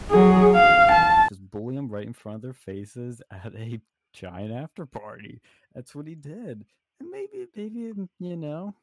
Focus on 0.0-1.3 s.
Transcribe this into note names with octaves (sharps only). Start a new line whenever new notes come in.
F#3 G#4
F5
A5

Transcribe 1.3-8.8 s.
Just bully them right in front of their faces at a giant after party. That's what he did. And maybe, maybe you know,